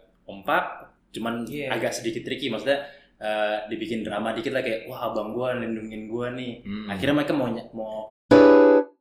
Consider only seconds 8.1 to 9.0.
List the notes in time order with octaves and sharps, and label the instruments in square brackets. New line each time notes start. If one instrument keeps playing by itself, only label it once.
[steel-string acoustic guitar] D4 E4 G4 G#4 B4 C#5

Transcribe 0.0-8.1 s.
kompak. Cuman Iya. agak sedikit tricky. Maksudnya eh, dibikin drama dikit lah kayak wah abang gue lindungin gue nih. Hmm. akhirnya mereka mau mau